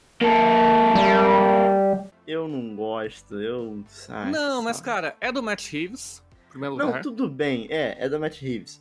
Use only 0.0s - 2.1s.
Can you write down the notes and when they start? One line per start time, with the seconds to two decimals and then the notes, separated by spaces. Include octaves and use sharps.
0.22 A#3 A4
0.95 G3